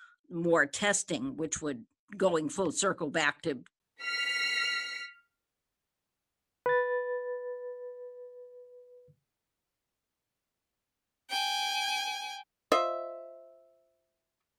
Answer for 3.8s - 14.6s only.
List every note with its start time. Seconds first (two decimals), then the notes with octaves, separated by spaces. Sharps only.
4.04 F6 B6 C#7
6.66 B4 A6
11.30 G5 G#5
12.72 F4 C5 D#5 E5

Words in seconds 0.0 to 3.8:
more testing, which would going full circle back to